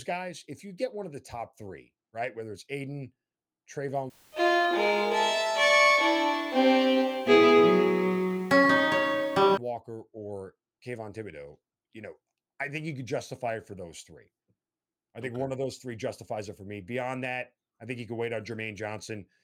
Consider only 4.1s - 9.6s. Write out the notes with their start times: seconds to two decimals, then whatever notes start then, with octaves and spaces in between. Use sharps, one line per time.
4.34 F4 D#5
4.73 G#3 A#4
5.13 E5 A5
5.57 D5 C#6
6.00 D4 E4
6.52 C4 G4
7.26 B3 E4 G#4
7.60 F#3
8.51 C#4
8.69 D#4
8.92 C#5
9.36 G3